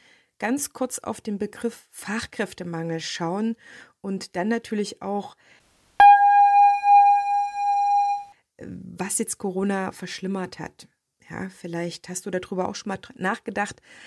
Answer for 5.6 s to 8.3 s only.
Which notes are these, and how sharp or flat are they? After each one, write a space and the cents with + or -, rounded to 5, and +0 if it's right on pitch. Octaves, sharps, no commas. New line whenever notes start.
G#5 -40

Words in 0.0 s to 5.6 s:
ganz kurz auf den Begriff Fachkräftemangel schauen und dann natürlich auch,